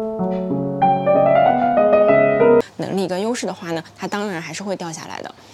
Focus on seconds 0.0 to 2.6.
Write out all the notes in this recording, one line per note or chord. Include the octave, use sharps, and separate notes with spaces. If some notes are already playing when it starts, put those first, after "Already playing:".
Already playing: A3
F#3
C#3
F#3 G5
D5
C#3 D#5
E5
F5
B3 F#5
F5
G#3 D#5
D#5
C#3 E5
B3 A#4